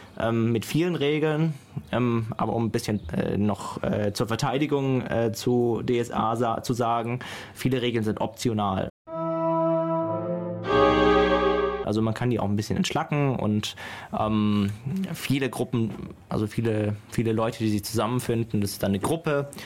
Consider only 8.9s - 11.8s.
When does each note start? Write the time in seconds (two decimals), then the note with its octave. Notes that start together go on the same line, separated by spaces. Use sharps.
9.09 E3 E4
10.03 A2 F3
10.66 B1 D#4 G4 G#4 C#5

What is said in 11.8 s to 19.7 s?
Also man kann die auch ein bisschen entschlacken und ähm, viele Gruppen, also viele, viele Leute, die sich zusammenfinden, das ist dann eine Gruppe,